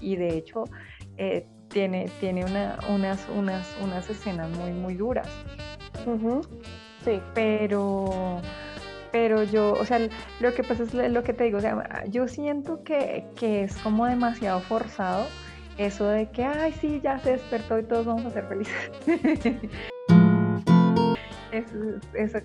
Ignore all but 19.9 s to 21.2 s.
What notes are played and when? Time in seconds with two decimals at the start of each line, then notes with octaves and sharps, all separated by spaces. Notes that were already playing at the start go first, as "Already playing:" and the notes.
Already playing: B4
20.08 A2 F3 G#3
20.67 C3 F3 A3 B4
20.96 A#4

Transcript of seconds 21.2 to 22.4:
eso,